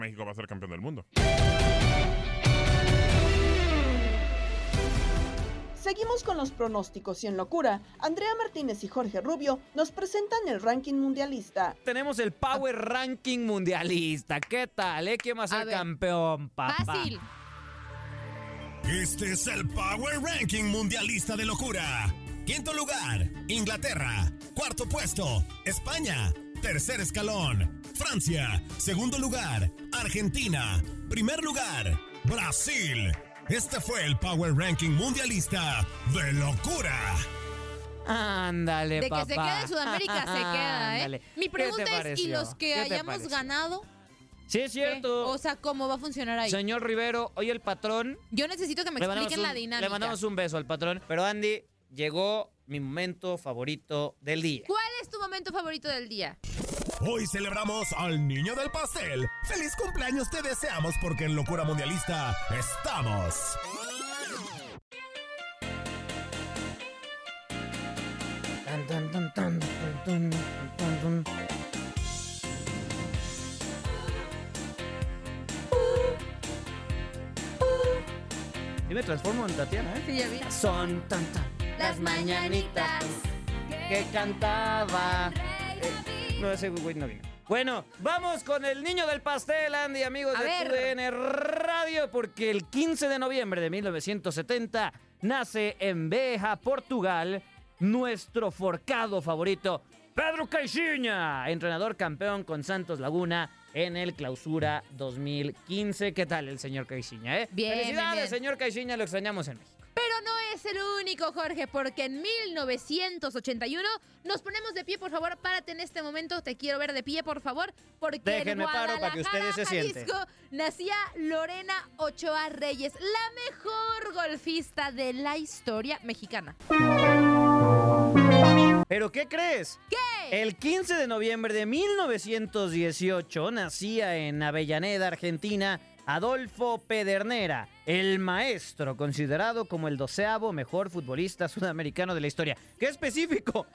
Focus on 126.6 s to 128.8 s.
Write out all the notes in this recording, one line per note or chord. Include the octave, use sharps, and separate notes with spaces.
D#4 D#5
B2
D5
C#5
B2 D4 D5
B2
A#2
A#2
F3 C#4 C#5
C4 C5
F3 D#4 D#5
D#4 D#5